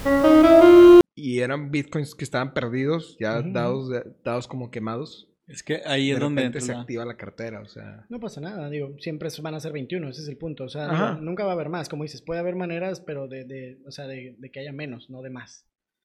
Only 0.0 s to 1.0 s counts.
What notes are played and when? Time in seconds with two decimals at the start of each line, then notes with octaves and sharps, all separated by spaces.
0.05 C#4
0.24 D#4
0.43 E4
0.61 F4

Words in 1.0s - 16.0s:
Y eran Bitcoins que estaban perdidos, ya dados, dados como quemados. Es que ahí es de donde repente entra se la- activa la cartera, o sea... No pasa nada, digo, siempre van a ser 21, ese es el punto. O sea, nunca va a haber más, como dices, puede haber maneras, pero de, de, o sea, de, de que haya menos, no de más.